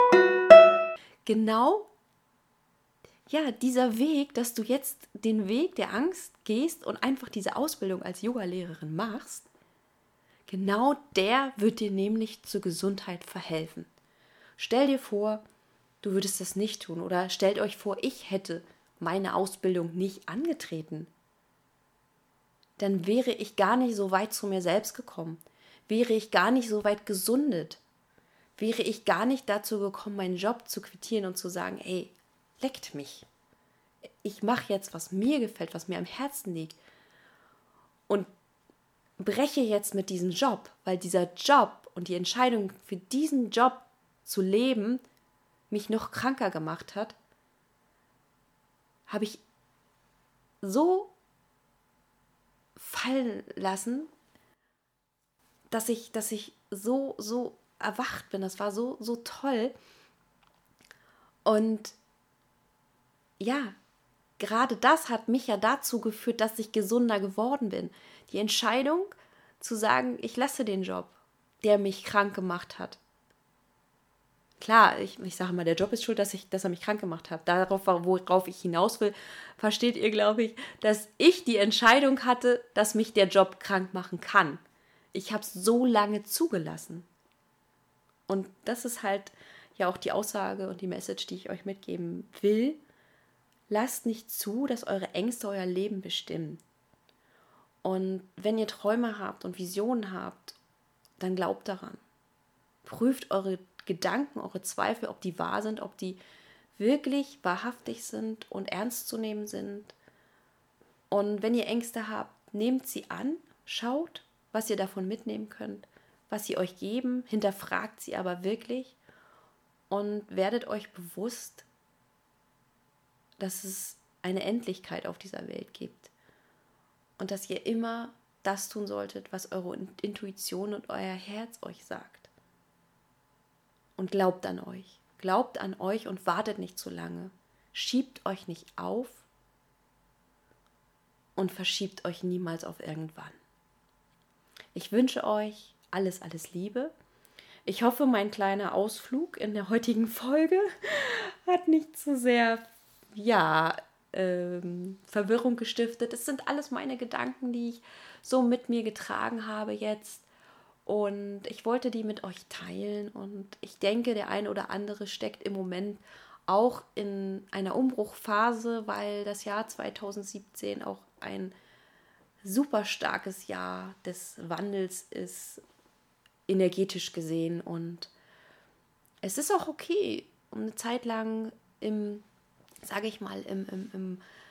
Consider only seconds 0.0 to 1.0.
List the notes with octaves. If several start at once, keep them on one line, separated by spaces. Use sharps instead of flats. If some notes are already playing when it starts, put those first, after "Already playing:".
Already playing: B4
F#4
E5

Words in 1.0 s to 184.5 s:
genau ja, dieser Weg, dass du jetzt den Weg der Angst gehst und einfach diese Ausbildung als Yogalehrerin machst, genau der wird dir nämlich zur Gesundheit verhelfen. Stell dir vor, du würdest das nicht tun oder stellt euch vor, ich hätte meine Ausbildung nicht angetreten. Dann wäre ich gar nicht so weit zu mir selbst gekommen, wäre ich gar nicht so weit gesundet, wäre ich gar nicht dazu gekommen, meinen Job zu quittieren und zu sagen, ey, leckt mich. Ich mache jetzt, was mir gefällt, was mir am Herzen liegt. Und breche jetzt mit diesem Job, weil dieser Job und die Entscheidung für diesen Job zu leben mich noch kranker gemacht hat, habe ich so fallen lassen, dass ich, dass ich so, so erwacht bin. Das war so, so toll. Und ja, gerade das hat mich ja dazu geführt, dass ich gesunder geworden bin. Die Entscheidung zu sagen, ich lasse den Job, der mich krank gemacht hat. Klar, ich, ich sage mal, der Job ist schuld, dass, ich, dass er mich krank gemacht hat. Darauf, worauf ich hinaus will, versteht ihr, glaube ich, dass ich die Entscheidung hatte, dass mich der Job krank machen kann. Ich habe es so lange zugelassen. Und das ist halt ja auch die Aussage und die Message, die ich euch mitgeben will. Lasst nicht zu, dass eure Ängste euer Leben bestimmen. Und wenn ihr Träume habt und Visionen habt, dann glaubt daran. Prüft eure Gedanken, eure Zweifel, ob die wahr sind, ob die wirklich wahrhaftig sind und ernst zu nehmen sind. Und wenn ihr Ängste habt, nehmt sie an, schaut, was ihr davon mitnehmen könnt, was sie euch geben, hinterfragt sie aber wirklich und werdet euch bewusst, dass es eine Endlichkeit auf dieser Welt gibt und dass ihr immer das tun solltet, was eure Intuition und euer Herz euch sagt. Und glaubt an euch. Glaubt an euch und wartet nicht zu lange. Schiebt euch nicht auf und verschiebt euch niemals auf irgendwann. Ich wünsche euch alles, alles Liebe. Ich hoffe, mein kleiner Ausflug in der heutigen Folge hat nicht zu so sehr ja, ähm, Verwirrung gestiftet. Es sind alles meine Gedanken, die ich so mit mir getragen habe jetzt. Und ich wollte die mit euch teilen. Und ich denke, der eine oder andere steckt im Moment auch in einer Umbruchphase, weil das Jahr 2017 auch ein super starkes Jahr des Wandels ist, energetisch gesehen. Und es ist auch okay, um eine Zeit lang im sage ich mal, im, im, im,